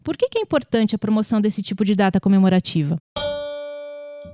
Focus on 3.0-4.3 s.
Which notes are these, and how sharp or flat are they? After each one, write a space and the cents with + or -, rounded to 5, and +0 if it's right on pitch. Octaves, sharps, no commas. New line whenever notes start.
D4 -15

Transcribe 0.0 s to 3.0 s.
Por que, que é importante a promoção desse tipo de data comemorativa?